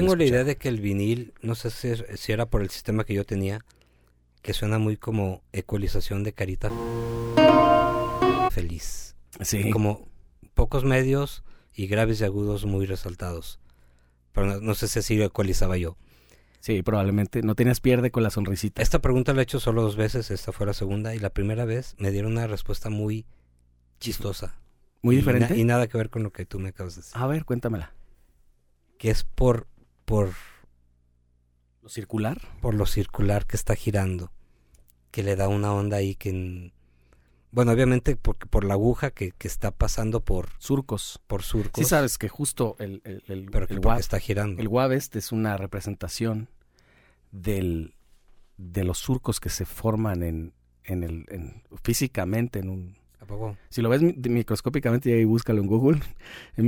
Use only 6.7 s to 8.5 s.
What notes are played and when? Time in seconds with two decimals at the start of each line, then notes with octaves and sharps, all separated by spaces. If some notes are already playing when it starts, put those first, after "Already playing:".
Already playing: A#2
7.37 D#4
7.48 F4
8.22 F#4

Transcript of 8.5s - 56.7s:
feliz. Sí. Como pocos medios y graves y agudos muy resaltados. Pero no, no sé si así lo ecualizaba yo. Sí, probablemente. No tenías pierde con la sonrisita. Esta pregunta la he hecho solo dos veces, esta fue la segunda, y la primera vez me dieron una respuesta muy chistosa. Muy Y diferente. na- Y, nada que ver con lo que tú me acabas de decir. A ver, cuéntamela. Que es por, por, ¿Lo circular? por lo circular que está girando. Que le da una onda ahí que... Bueno, obviamente por, por la aguja que, que está pasando por, Surcos. por surcos. Sí sabes que justo el, el, el, Pero que el porque está girando. el WAV este es una representación del, de los surcos que se forman en, en el, en- físicamente en un... ¿A poco? Si lo ves mi- microscópicamente, ahí búscalo en Google, en